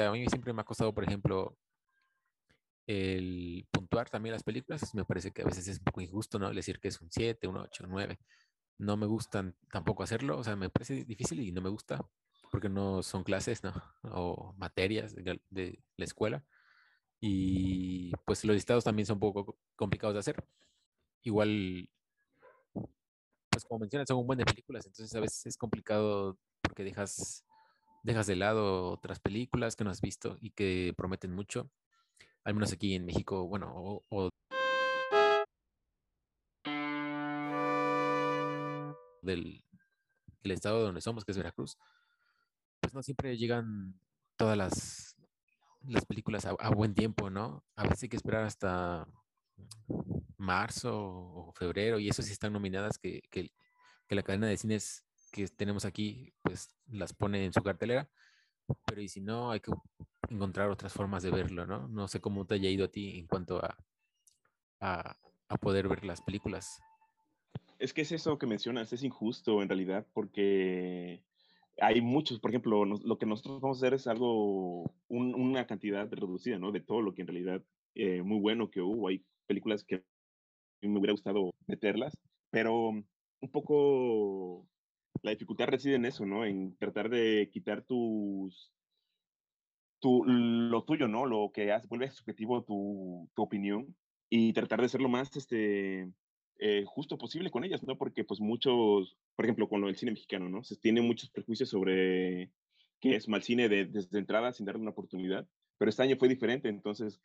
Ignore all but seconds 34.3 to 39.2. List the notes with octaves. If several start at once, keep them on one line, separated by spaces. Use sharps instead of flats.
C5
G#4 E5
D3
B4 D5